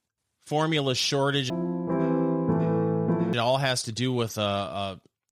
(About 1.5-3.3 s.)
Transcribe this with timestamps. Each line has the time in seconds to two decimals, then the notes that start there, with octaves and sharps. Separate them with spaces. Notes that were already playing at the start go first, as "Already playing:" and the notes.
Already playing: F3 C4 E4
1.87 E3 G3 C4 E4
2.48 A2 E3 A3
3.07 F3 A3 E4